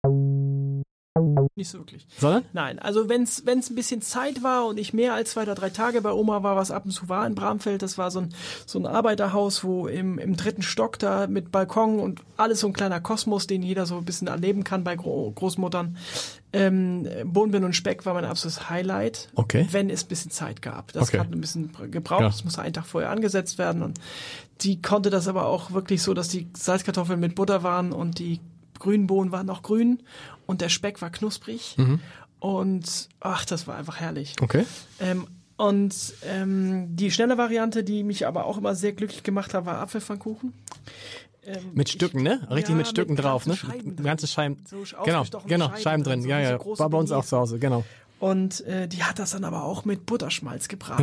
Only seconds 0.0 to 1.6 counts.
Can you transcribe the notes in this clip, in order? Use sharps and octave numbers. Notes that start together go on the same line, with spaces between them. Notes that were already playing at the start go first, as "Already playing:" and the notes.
C#3
E3
D3
C#3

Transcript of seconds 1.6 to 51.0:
nicht so wirklich. Sondern? Nein, also wenn's wenn's ein bisschen Zeit war und ich mehr als zwei oder drei Tage bei Oma war, was ab und zu war in Bramfeld, das war so ein so ein Arbeiterhaus, wo im im dritten Stock da mit Balkon und alles so ein kleiner Kosmos, den jeder so ein bisschen erleben kann bei Gro Großmuttern. Ähm, Bohnenbinden und Speck war mein absolutes Highlight, Okay. wenn es ein bisschen Zeit gab. Das Okay. hat ein bisschen gebraucht, Ja. das musste einen Tag vorher angesetzt werden und die konnte das aber auch wirklich so, dass die Salzkartoffeln mit Butter waren und die grünen Bohnen waren noch grün und der Speck war knusprig. Und ach, das war einfach herrlich. Okay. Ähm, und ähm, die schnelle Variante, die mich aber auch immer sehr glücklich gemacht hat, war Apfelpfannkuchen. Ähm, Mit Stücken, ich- ne? Richtig ja, mit Stücken drauf, ne? Scheiben. Ganze Scheiben. So genau, genau, Scheiben Scheiben drin, so ja, ja. War bei uns auch zu Hause, genau. Und äh, die hat das dann aber auch mit Butterschmalz gebraten.